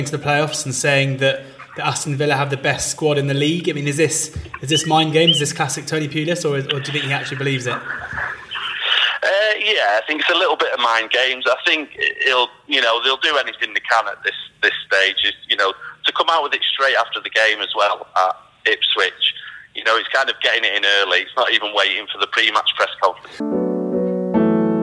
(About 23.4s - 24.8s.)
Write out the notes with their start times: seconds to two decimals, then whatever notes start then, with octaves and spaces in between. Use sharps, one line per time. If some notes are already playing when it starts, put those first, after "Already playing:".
Already playing: A3 D4
23.51 F#3 B3
23.92 F#3 B3
24.34 E3 A3